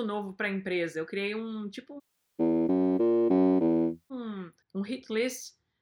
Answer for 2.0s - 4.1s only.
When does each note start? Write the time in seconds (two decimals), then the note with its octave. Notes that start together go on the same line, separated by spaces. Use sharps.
2.39 E2
2.69 F#2
2.99 A#2
3.30 F#2
3.61 E2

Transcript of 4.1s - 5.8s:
um, um hit list